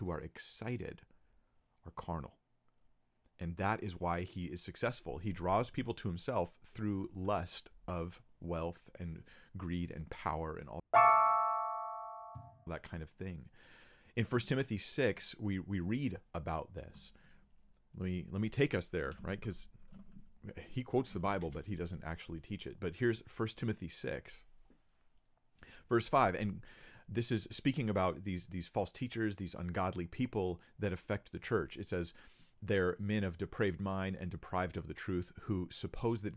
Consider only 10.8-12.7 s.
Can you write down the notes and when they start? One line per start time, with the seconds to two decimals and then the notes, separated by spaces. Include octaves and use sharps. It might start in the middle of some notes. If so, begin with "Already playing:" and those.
10.94 E5 F5 A5 C#6 D6 E6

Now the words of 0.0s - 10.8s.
who are excited are carnal. And that is why he is successful. He draws people to himself through lust of wealth and greed and power and all